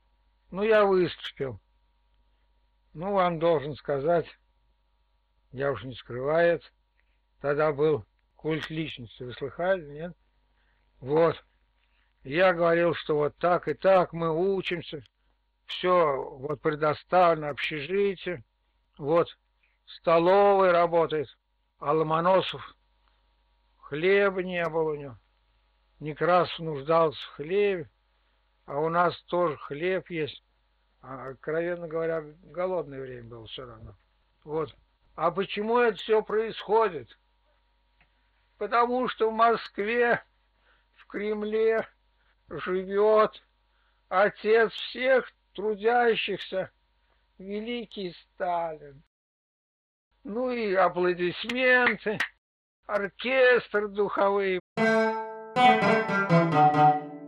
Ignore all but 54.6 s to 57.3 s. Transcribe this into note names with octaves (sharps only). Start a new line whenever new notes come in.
A3
B3
A3
G3
A3
G3
E3
D3
D3